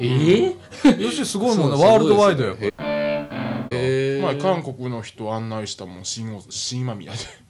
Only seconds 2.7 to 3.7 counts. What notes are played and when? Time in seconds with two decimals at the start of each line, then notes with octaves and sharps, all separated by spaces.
2.80 D2 D4
3.32 A2 C3